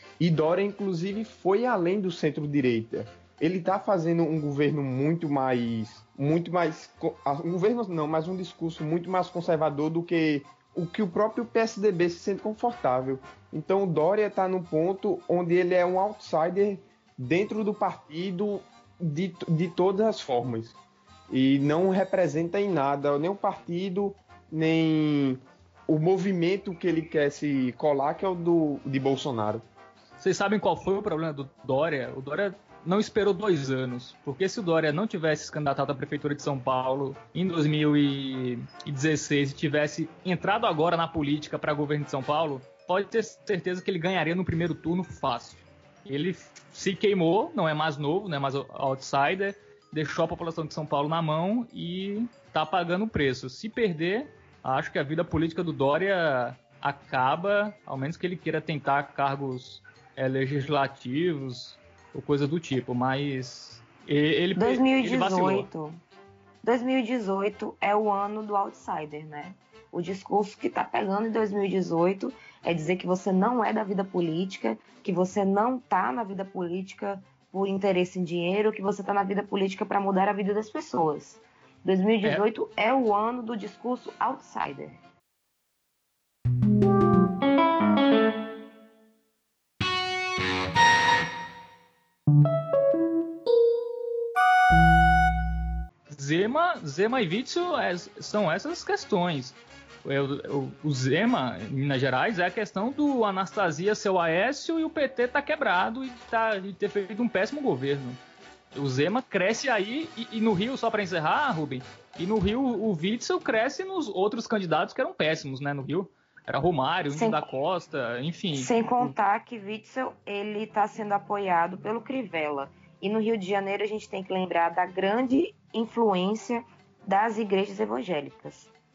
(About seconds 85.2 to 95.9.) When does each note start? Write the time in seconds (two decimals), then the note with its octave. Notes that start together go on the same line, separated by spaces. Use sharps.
86.45 B2
86.62 G#3
86.82 G4
87.01 F4
87.13 F#3
87.42 C#4
87.58 E4
87.80 G#2
87.97 C#4
88.12 A3
89.82 F#4
90.39 F#2
90.76 F3 B3 A#5
92.27 D3
92.45 E5
92.73 C#5
92.94 E4
93.46 A#4 B4
94.36 F#5 D6 D#6
94.70 B1 E3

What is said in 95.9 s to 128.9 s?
Zema, Zema e Witzel é, são essas questões. O, o, Zema, em Minas Gerais, é a questão do Anastasia seu Aécio e o PT tá quebrado e, tá, e ter feito um péssimo governo. O Zema cresce aí e, e no Rio, só para encerrar, Rubem, e no Rio o Witzel cresce nos outros candidatos que eram péssimos, né, no Rio. Era Romário, Índio da Costa, enfim. Sem contar que Witzel, ele está sendo apoiado pelo Crivella. E no Rio de Janeiro a gente tem que lembrar da grande influência das igrejas evangélicas.